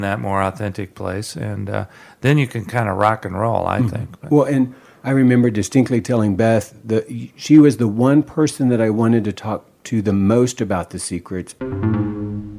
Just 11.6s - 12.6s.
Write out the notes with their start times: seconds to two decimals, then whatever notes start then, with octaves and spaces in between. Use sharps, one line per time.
11.61 C3
11.72 G2
11.83 A2
11.94 G#2